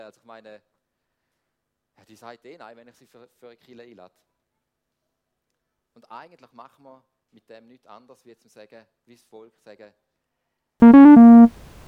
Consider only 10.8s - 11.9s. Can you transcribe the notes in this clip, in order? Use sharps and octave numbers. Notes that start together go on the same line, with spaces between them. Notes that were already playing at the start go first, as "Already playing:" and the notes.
A#3
C#4
D4
A#3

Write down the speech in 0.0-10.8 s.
Also ich meine, ja, die sagt eh nein, wenn ich sie für, für eine Kirche einlade. Und eigentlich machen wir mit dem nichts anderes, wie zu sagen, wie das Volk sagen,